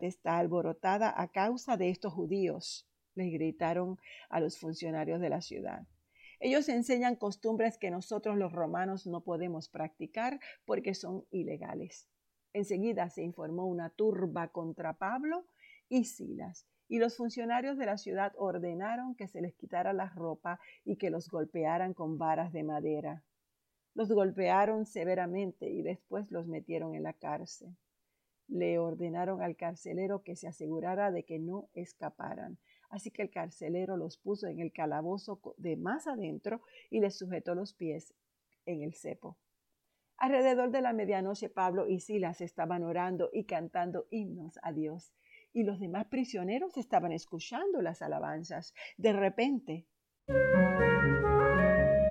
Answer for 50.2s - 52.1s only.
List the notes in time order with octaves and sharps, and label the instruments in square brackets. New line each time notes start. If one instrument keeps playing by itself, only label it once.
[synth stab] C#2 [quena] C#5
[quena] C5
[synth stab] F#3 [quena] C#5
[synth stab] C#2 [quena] A#4
[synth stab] C#3
[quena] G#4
[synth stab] C#2
[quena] C#5
[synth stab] F#3
[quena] D#5
[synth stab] C#2